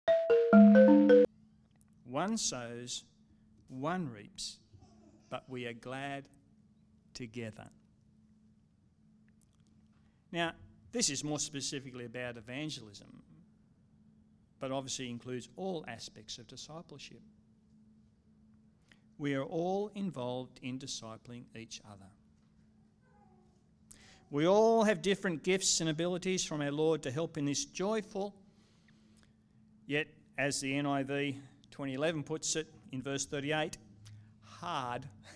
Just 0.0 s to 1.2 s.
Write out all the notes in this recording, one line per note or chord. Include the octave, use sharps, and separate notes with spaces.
E5
A#4
G#3
C5
D4
B4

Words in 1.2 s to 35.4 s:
One sows, one reaps, but we are glad together. Now, this is more specifically about evangelism, but obviously includes all aspects of discipleship. We are all involved in discipling each other. We all have different gifts and abilities from our Lord to help in this joyful, yet, as the NIV 2011 puts it in verse 38, hard